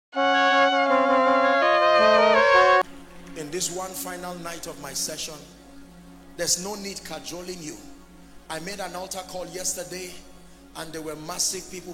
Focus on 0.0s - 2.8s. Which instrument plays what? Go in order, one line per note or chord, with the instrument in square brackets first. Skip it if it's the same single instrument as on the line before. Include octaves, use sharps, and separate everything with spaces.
[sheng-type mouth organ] C#4 [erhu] F#5
[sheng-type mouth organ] C#5
C#4
C#4
[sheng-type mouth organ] C4 [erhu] F5
[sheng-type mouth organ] C4
C#4
C#5
[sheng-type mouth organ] F4 [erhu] D#5
[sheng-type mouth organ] C5
A3
A#4
[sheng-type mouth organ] C5 [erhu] C#5
[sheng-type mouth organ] F#4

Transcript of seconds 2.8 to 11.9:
in this one final night of my session. There's no need cajoling you. I made an altar call yesterday and there were massive people.